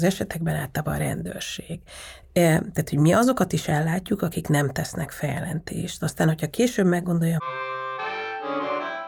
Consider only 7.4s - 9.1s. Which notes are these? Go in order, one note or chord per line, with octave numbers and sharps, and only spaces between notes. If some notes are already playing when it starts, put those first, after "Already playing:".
C5 D6
A4 G5 A5
D3 C#4 G#4
F#3 D4 C6
E4 G5